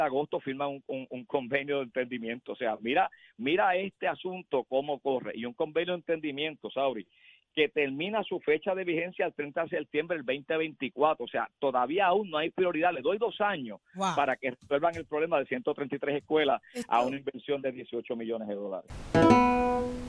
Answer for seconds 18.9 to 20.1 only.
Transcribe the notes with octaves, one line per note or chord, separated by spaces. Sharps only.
E3
E4
B3